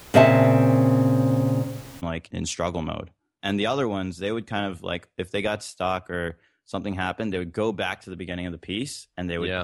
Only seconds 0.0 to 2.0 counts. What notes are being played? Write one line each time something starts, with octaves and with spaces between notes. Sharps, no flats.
A#2 C#3 C4 E5 A5